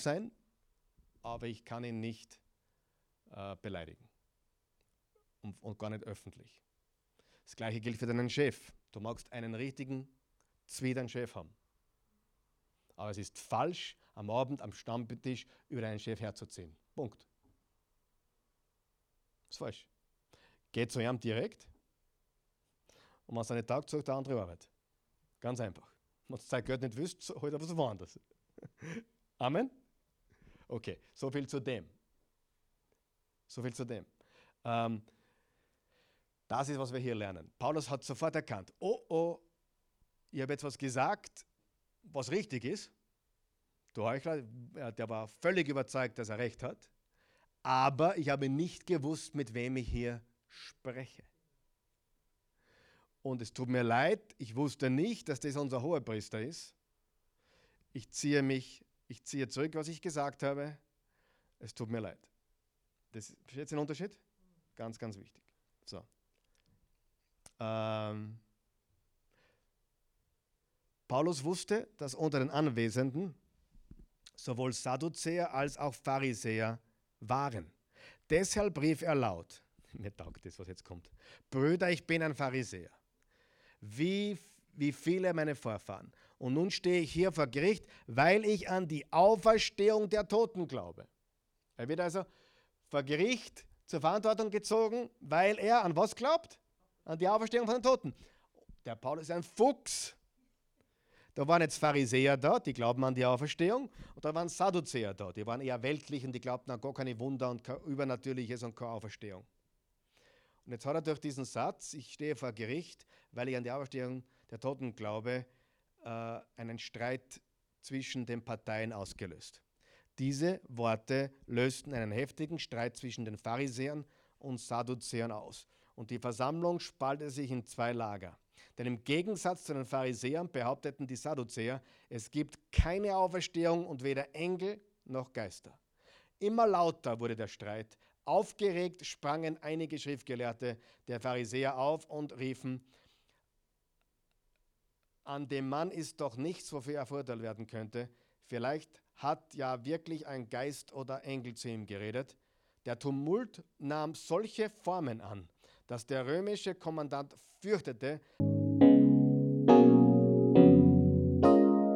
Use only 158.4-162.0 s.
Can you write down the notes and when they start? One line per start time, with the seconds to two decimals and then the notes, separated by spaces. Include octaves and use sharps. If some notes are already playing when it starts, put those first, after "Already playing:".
Already playing: G#2 D#3 G#3 C#4
158.81 C#3 G#3 B3
159.68 B2 F#3 A#3 C#4 G#4
160.55 F2 C#3 F#3 B3
161.43 G#3 C#4 F4 A#4 D#5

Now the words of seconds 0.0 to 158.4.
sein, aber ich kann ihn nicht äh, beleidigen und, und gar nicht öffentlich. Das gleiche gilt für deinen Chef. Du magst einen richtigen, zwiedern Chef haben. Aber es ist falsch, am Abend am Stammtisch über deinen Chef herzuziehen. Punkt ist falsch. Geht zu ihm direkt und wenn es nicht taugt, sucht er andere Arbeit. Ganz einfach. Wenn du Zeit Geld nicht wüsst, holt er was woanders. Amen? Okay, so viel zu dem. So viel zu dem. Ähm, das ist, was wir hier lernen. Paulus hat sofort erkannt, oh oh, ich habe jetzt was gesagt, was richtig ist. Der Heuchler, der war völlig überzeugt, dass er recht hat aber ich habe nicht gewusst, mit wem ich hier spreche. Und es tut mir leid, ich wusste nicht, dass das unser Hohepriester ist. Ich ziehe mich, ich ziehe zurück, was ich gesagt habe. Es tut mir leid. Das ist jetzt ein Unterschied? Ganz, ganz wichtig. So. Ähm, Paulus wusste, dass unter den Anwesenden sowohl Sadduzäer als auch Pharisäer waren. Deshalb rief er laut, mir taugt das, was jetzt kommt, Brüder, ich bin ein Pharisäer, wie, wie viele meine Vorfahren. Und nun stehe ich hier vor Gericht, weil ich an die Auferstehung der Toten glaube. Er wird also vor Gericht zur Verantwortung gezogen, weil er an was glaubt? An die Auferstehung von den Toten. der Paulus ist ein Fuchs. Da waren jetzt Pharisäer da, die glauben an die Auferstehung, und da waren Sadduzäer da, die waren eher weltlich und die glaubten an gar keine Wunder und Übernatürliches und keine Auferstehung. Und jetzt hat er durch diesen Satz, ich stehe vor Gericht, weil ich an die Auferstehung der Toten glaube, äh, einen Streit zwischen den Parteien ausgelöst. Diese Worte lösten einen heftigen Streit zwischen den Pharisäern und Sadduzäern aus. Und die Versammlung spaltete sich in zwei Lager. Denn im Gegensatz zu den Pharisäern behaupteten die Sadduzäer, es gibt keine Auferstehung und weder Engel noch Geister. Immer lauter wurde der Streit. Aufgeregt sprangen einige Schriftgelehrte der Pharisäer auf und riefen, an dem Mann ist doch nichts, wofür er verurteilt werden könnte. Vielleicht hat ja wirklich ein Geist oder Engel zu ihm geredet. Der Tumult nahm solche Formen an, dass der römische Kommandant fürchtete,